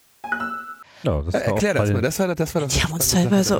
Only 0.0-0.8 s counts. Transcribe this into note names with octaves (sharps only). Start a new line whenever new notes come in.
G#5
F#6
E6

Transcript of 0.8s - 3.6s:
Ja, das Äh, erklär das mal, das war, das war doch Die haben uns teilweise